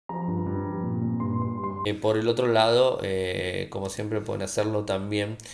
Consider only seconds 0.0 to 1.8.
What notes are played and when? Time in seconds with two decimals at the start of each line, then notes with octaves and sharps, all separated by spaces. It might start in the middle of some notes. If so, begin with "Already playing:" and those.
0.09 F3 A#5
0.28 G2
0.46 G2
0.65 F3
0.83 A#2
1.01 A#2
1.20 G2 C6
1.39 G2 C6
1.57 G3
1.64 C6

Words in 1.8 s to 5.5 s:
por el otro lado, como siempre pueden hacerlo también